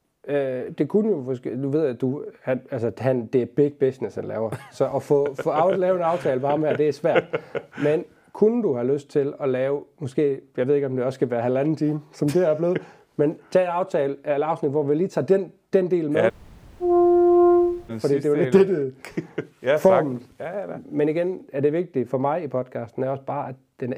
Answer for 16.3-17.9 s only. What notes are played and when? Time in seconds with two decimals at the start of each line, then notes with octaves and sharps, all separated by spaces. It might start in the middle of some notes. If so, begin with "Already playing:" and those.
16.82 F4